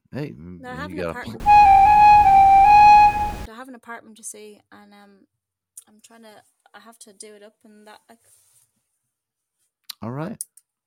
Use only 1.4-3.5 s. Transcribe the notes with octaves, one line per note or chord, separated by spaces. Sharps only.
G#5
G5
G#5
G5
G#5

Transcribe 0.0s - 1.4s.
Hey, No, I have an apartment.